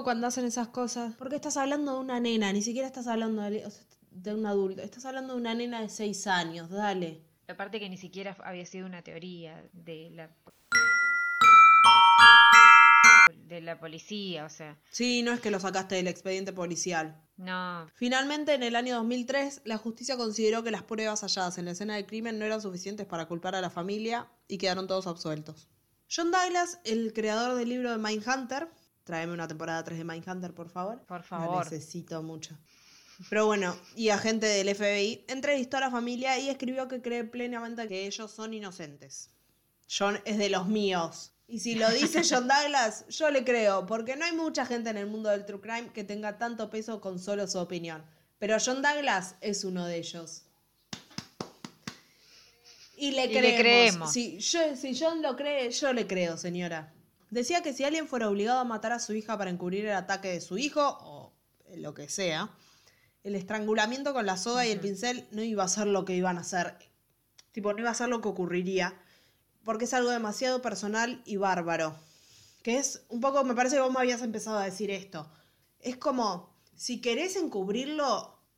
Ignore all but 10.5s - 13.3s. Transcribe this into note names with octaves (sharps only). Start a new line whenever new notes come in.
F6 B6
E6 D7
A#5 C#6 G7
D6 F6 G#6 F7 G7
E6 F6 B6 C7 D7 E7
C#6 F6 F#6 C7 D7